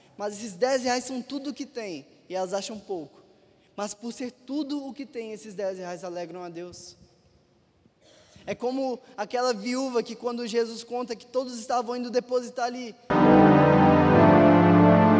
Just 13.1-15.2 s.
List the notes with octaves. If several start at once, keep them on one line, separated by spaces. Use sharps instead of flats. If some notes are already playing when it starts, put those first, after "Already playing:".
Already playing: F2 D3 G3 B3 D#4
G#2 F3 A3 D4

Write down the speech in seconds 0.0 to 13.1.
mas esses dez reais são tudo o que tem e elas acham pouco. Mas por ser tudo o que tem, esses dez reais alegram a Deus. É como aquela viúva que quando Jesus conta que todos estavam indo depositar ali